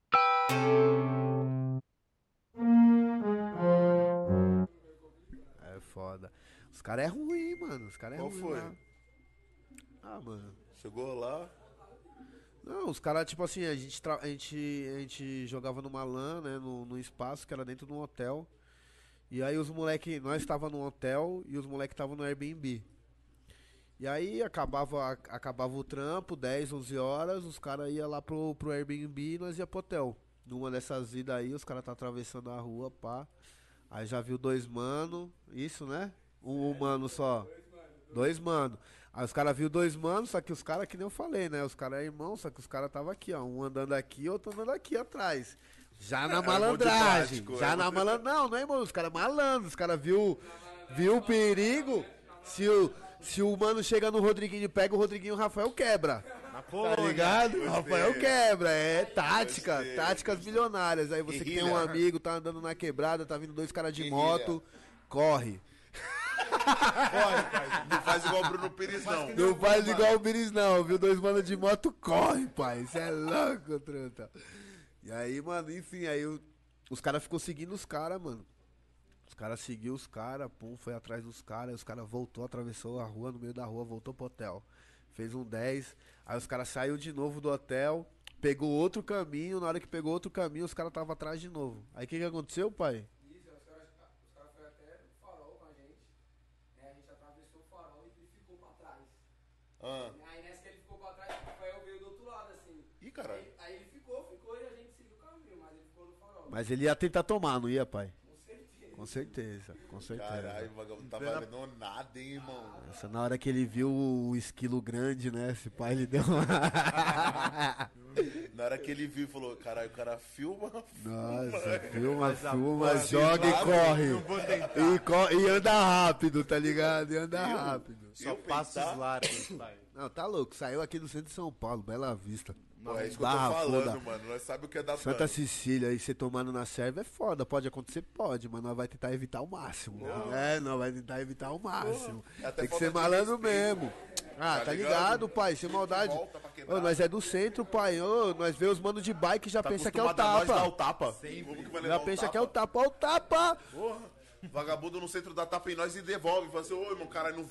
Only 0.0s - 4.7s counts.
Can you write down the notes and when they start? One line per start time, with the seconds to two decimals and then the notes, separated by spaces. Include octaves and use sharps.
0.14 B4 G5 E6
0.49 C3 C#4 G4 A4
2.57 A#3
3.23 G#3
3.55 F3
4.27 F#2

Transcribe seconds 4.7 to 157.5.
É foda. Os caras é ruim, mano. Os caras é Qual ruim. foi? lá. Ah, mano. Chegou lá. Não, os caras, tipo assim, a gente, a, gente, a gente jogava numa LAN, né, no, no espaço que era dentro de um hotel. E aí os moleque, nós estava no hotel e os moleque estavam no Airbnb. E aí acabava, acabava o trampo, 10, 11 horas, os caras iam lá pro, pro Airbnb e nós ia pro hotel. Numa dessas idas aí, os caras tá atravessando a rua, pá. Aí já viu dois mano, isso, né? Um humano só. Dois mano. Aí os caras viu dois manos, só que os caras, que nem eu falei, né? Os caras é irmão, só que os caras tava aqui, ó. Um andando aqui, outro andando aqui atrás. Já na irmão de malandragem. tático, Já é. na malandragem. Não, não é irmão, os caras é malandro. Os caras viu, viu o perigo. Se o, se o mano chega no Rodriguinho e pega o Rodriguinho, o Rafael quebra. Na Tá ligado? Gostei. Rafael quebra, é tática, Gostei. táticas milionárias. Aí você que tem um amigo, tá andando na quebrada, tá vindo dois caras de moto, corre. Não faz igual o Bruno Pires, não. Não faz igual o Biris não, viu? Dois manos de moto, corre, pai. Isso é louco, truta. E aí, mano, enfim, aí o- os caras ficou seguindo os caras, mano. Os caras seguiu os caras, pum, foi atrás dos caras, aí os caras voltou, atravessou a rua, no meio da rua, voltou pro hotel. Fez um 10, aí os caras saiu de novo do hotel, pegou outro caminho, na hora que pegou outro caminho, os caras estavam atrás de novo. Aí o que que aconteceu, pai? Isso, os caras os caras foram até no farol com a gente. né? A gente atravessou o farol e ele ficou pra trás. Ah. Aí nessa que ele ficou pra trás, o Rafael veio do outro lado, assim. Ih, caralho. Aí, aí ele ficou, ficou e a gente seguiu o caminho, mas ele ficou no farol. Mas ele ia tentar tomar, não ia, pai? Com certeza. Com certeza. Caralho, o vagabundo tá valendo nada, hein, irmão. Essa na hora que ele viu o esquilo grande, né? Esse pai ele deu uma. Na hora que ele viu, falou: caralho, o cara filma. Nossa, filma, a filma, porra joga e corre. não vou tentar. E, co- e anda rápido, tá ligado? E anda rápido. Só passos largos, pai. Não, tá louco. Saiu aqui do centro de São Paulo, Bela Vista. Pô, é isso que eu tô falando, Funda. mano. Nós sabemos o que é da Santa Santa Cecília aí, você tomando na serva é foda. Pode acontecer? Pode, mas nós vai tentar evitar o máximo. É, nós vai tentar evitar o máximo. É até Tem que ser malandro respeito. mesmo. Ah, Tá tá, ligado? ligado, pai? Sem maldade. Ô, nós é do centro, pai. Ô, nós vê os manos de bike já Tá pensa que é o acostumado a nós dar o tapa. tapa. Já pensa tapa? que é o tapa. Ó, o tapa! Porra. Vagabundo no centro da tapa em nós e devolve. Fala assim, ô, irmão, caralho, não vi.